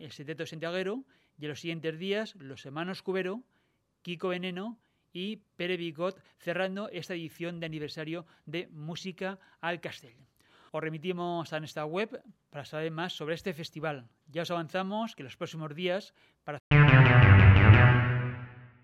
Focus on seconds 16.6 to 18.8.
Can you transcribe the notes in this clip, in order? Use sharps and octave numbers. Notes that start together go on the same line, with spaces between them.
D3
C3
B2
G2
F#2
G2
A2
B2